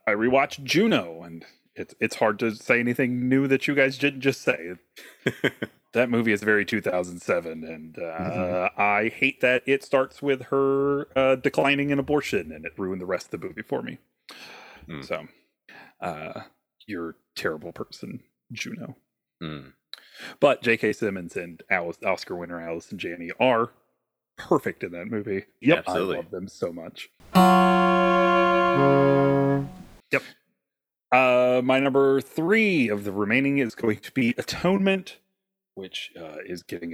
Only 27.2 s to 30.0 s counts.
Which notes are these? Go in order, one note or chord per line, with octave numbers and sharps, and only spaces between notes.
F#3 F4 C#5
C#3